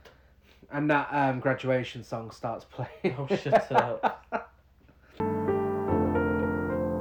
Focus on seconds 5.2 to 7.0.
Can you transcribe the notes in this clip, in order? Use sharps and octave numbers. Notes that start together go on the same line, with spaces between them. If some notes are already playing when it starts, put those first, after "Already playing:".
Already playing: G1 G2 D#3 A3 A4
G4
F1 F2 D3 A3 A4
A4
A#4
A#4
C5